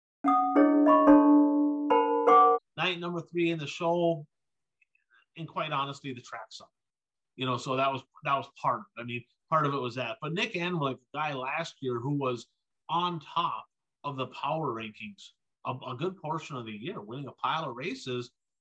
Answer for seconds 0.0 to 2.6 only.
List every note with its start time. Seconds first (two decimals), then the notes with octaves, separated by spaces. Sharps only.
0.24 C#4 F#5 D#6
0.55 D4 E4 G#4 C#5 D#5
0.86 D#5 B5 C#6
1.07 D4 A4 C#5 A5 C6
1.90 A#4 C5 G5 A5 B5
2.27 A#4 C5 F#5 G5 C6 D6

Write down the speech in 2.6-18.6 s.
Night number three in the show, and quite honestly, the track sucked. You know, so that was that was part. I mean, part of it was that. But Nick Anvelink, the guy last year who was on top of the power rankings a, a good portion of the year, winning a pile of races,